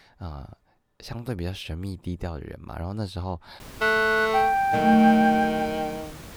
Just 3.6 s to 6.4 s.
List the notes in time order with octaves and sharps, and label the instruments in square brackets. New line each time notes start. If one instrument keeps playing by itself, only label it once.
[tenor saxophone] A3 [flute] F#6
[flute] G5
[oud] D2 F#3 A3 [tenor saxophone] D#3